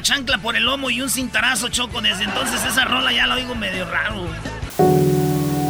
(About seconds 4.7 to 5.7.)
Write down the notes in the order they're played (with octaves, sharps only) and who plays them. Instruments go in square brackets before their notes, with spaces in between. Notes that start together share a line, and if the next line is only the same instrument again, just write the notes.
[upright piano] E2 D3 F#3 F#4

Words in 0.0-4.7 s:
chancla por el lomo y un cintarazo choco. Desde entonces esa rola ya la oigo medio raro.